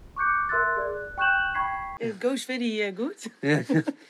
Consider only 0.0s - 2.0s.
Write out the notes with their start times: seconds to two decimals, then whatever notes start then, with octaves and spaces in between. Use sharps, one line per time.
0.16 C#6 D6 F#6 G6 C#7
0.49 A#4 E5 C6 E6 F#6 A6
0.77 G#4 D5
0.91 F#6
1.18 G5 C#6 F#6 G6 E7 F#7
1.55 G5 B5 C#6 G#6 B6 C7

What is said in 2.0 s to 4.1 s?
goes very good.